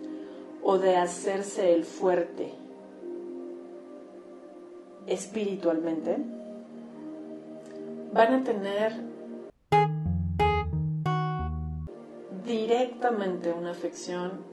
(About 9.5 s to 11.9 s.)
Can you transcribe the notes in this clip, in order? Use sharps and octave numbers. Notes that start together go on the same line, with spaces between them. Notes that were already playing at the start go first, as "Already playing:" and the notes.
D#3 G#4
F2
D#2 G#4
D#3
D#3 F#4
D#2